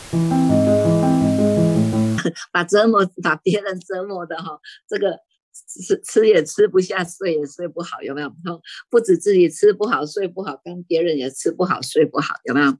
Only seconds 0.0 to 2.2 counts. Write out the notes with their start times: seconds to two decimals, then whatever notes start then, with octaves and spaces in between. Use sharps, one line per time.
0.13 E3
0.31 C4
0.49 G#2
0.67 G#3
0.85 E3
1.03 C4
1.21 G#2
1.39 G#3
1.57 E3
1.75 A2
1.93 A2